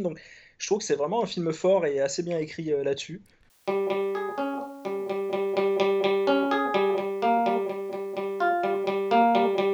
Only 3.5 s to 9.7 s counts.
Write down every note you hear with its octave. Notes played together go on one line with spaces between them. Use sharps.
G3
G3
G#4
C#4
C#4
G3
G3
G3
G3
G3
G3
C#4
G#4
G3
G3
A#3
G3
G3
G3
G3
F4
G3
G3
A#3
G3
G3